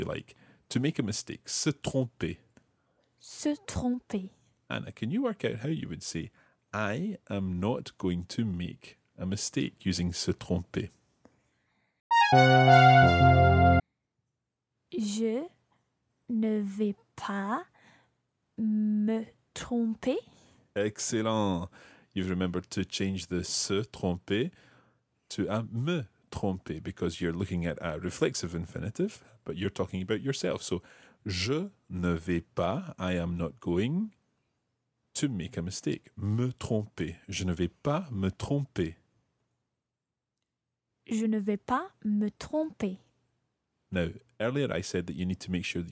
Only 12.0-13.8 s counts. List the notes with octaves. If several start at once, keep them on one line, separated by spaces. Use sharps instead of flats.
A#5
G#5
C3 F#5
C3
C3 F5
C3
F2 F5
C3